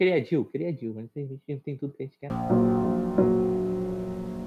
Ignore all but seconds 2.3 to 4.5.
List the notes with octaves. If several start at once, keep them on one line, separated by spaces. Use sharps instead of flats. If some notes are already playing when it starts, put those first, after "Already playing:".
Already playing: A#1
A#2 F#3
A#1
A#2 F#3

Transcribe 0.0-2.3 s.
Queria a Jill, queria a Jill, mas a gente tem tudo que a gente quer